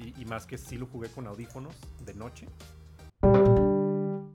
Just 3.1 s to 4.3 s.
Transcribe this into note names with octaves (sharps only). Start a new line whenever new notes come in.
A#2 G3
C3
A#2
D3